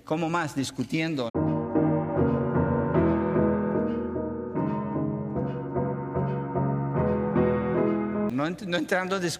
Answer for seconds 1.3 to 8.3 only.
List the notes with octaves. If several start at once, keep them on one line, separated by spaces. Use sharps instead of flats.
G#1 F#2 D#3 A#3 D#4
G#1 F#2 D#3 A#3 D#4
F#1 E2 B2 A#3 C#4
F#1 E2 B2 A#3 C#4
E2 B2 G#3 B3 E4
E2 B2 G#3 B3 E4
B2 A#3 D#4
B2 A#3 D#4
F#1 F#2 D#3 G#3
F#1 F#2 D#3 G#3
C#2 B2 F#3 B3
C#2 B2 F#3 B3
C#2 C#3 F#3
C#2 C#3 F#3
E2 B2 G#3 B3 F#4
E2 B2 G#3 B3 F#4
B2 G#3 B3 E4 G#4
G#3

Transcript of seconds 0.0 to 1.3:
¿Cómo más? Discutiendo.